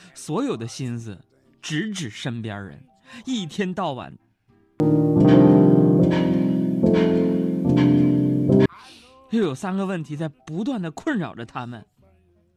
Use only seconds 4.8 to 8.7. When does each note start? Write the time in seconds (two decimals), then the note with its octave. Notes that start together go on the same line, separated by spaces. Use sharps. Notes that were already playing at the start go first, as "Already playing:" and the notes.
Already playing: A#2 D#3 A3 D4
5.16 C3 F3 G3 D4
5.25 D#3
5.33 F3
5.99 F3 G3 C4 D#4
6.83 F3 A3 C4 D#4
7.65 C3 F3 A#3 D4
8.48 C3 G3 C4 D#4